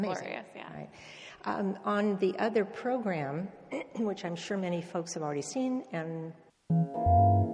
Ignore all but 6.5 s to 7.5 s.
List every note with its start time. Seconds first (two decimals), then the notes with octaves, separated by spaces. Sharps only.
6.70 C#3 E3
6.94 E3 A#3 F4
7.06 F2
7.18 G2 C#3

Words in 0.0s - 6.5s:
amazing. glorious, yeah. Right. Um, on the other program, which I'm sure many folks have already seen, and